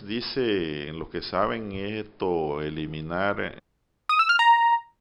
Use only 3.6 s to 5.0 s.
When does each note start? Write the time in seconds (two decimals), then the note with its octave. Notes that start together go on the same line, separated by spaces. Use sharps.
4.09 D#6
4.19 E6
4.29 F6
4.39 A#5